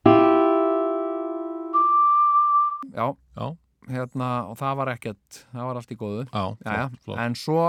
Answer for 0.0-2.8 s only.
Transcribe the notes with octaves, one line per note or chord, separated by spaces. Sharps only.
E4 F4 G4
D6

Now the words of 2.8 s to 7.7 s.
já, Já, hérna og það var ekkert, það var allt í góðu já, Jæja, flott, en svo